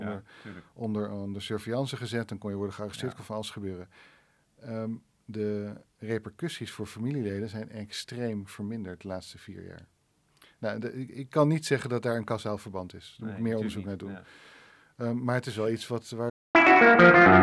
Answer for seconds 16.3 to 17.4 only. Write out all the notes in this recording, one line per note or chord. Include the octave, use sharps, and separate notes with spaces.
E4
F#4
A#3
F3
F4
F#2